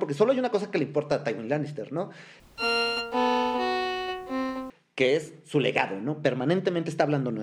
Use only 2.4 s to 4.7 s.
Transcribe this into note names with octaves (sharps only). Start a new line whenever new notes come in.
A#3 F6
B3 A4
F#4
C4